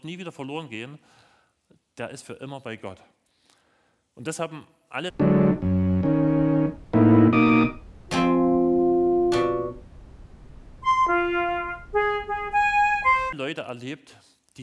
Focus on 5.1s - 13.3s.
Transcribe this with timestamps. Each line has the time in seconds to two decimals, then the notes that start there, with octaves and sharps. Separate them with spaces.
5.20 D3 F#3 G#3 D4
5.62 F#2
6.03 D#3 C#4
6.93 A2 A#3 B3 D#4 E4
7.33 B2 A#3 D#4 D6 D#6
8.11 F3 G#3 C4 F4
9.32 B2 D4
10.83 C6
11.07 F4
11.93 G#4
12.27 G#4
12.52 G#5
13.03 C5